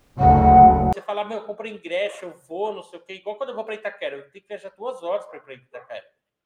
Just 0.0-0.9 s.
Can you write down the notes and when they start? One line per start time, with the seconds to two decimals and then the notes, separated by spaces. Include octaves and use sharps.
0.19 F#1 D2 C#3 F#5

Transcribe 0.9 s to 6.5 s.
Você fala, meu, eu compro ingresso, eu vou, não sei o quê. Igual quando eu vou para Itaquera, eu tenho que viajar duas horas para ir para Itaquera.